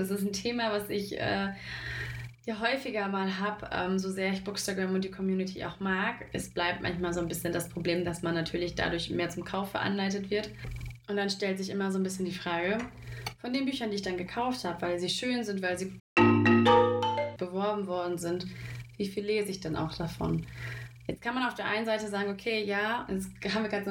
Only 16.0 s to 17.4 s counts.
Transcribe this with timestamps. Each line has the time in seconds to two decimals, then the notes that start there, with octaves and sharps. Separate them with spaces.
16.17 G#2 A#3 D4 F4
16.46 A#3 F4
16.66 A#4 B4 G#5 A#5 D6 D#6
17.03 A5
17.18 D5